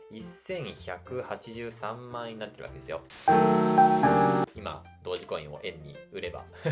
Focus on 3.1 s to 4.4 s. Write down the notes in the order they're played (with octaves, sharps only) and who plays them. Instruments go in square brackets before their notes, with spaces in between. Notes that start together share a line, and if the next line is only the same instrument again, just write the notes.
[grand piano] D#3 F#3 A3 [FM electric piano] G5
[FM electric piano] G5
[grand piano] C#3 F#3 A#3 D4 G4 [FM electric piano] G#5